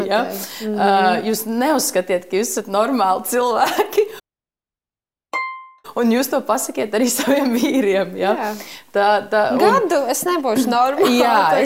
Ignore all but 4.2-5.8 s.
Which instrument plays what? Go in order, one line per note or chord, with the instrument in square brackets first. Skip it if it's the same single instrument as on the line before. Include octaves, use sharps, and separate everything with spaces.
[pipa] C6